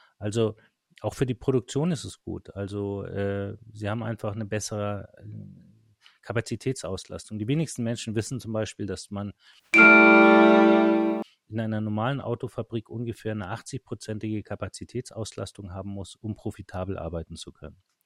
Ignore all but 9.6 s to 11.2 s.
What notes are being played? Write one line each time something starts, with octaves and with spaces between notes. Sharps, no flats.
G3 A3 E4 F6 D7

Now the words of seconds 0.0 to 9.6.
Also auch für die Produktion ist es gut. Also äh, sie haben einfach eine bessere äh, Kapazitätsauslastung. Die wenigsten Menschen wissen zum Beispiel, dass man